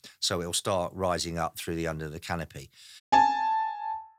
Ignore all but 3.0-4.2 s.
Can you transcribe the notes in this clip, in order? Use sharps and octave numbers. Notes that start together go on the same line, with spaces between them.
G#5 A5